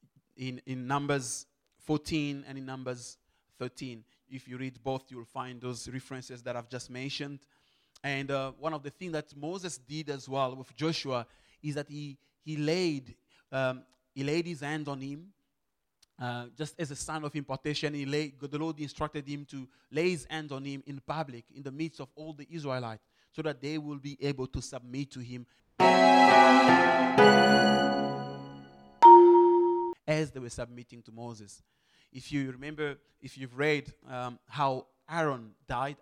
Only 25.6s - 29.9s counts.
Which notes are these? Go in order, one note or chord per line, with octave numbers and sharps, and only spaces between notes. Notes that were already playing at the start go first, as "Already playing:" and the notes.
F#3 C4 E5 G#5
F#4 G4
F3 F4
C#2 C#3 B3 B4 F#6
F4 A#5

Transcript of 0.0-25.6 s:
in, in Numbers 14 and in Numbers 13. If you read both, you'll find those references that I've just mentioned. And uh, one of the things that Moses did as well with Joshua is that he, he, laid, um, he laid his hand on him uh, just as a sign of impartation. He the Lord instructed him to lay his hand on him in public, in the midst of all the Israelites, so that they will be able to submit to him